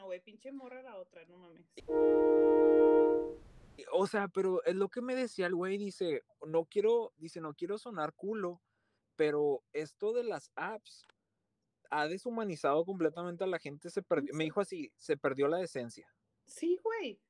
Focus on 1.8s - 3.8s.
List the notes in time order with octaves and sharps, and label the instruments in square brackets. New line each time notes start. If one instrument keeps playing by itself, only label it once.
[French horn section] D#4 F4 G#4 A#4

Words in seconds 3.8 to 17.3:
O sea, pero es lo que me decía el güey, dice, no quiero, dice, no quiero sonar culo, pero esto de las apps ha deshumanizado completamente a la gente, se perdió, me dijo así, se perdió la decencia. Sí, güey,